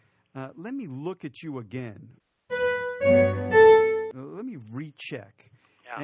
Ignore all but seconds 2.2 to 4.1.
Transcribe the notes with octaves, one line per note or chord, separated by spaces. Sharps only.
B4
G2 F#3 B3 C#5
A4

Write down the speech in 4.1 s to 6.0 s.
Uh, let me recheck. Yeah.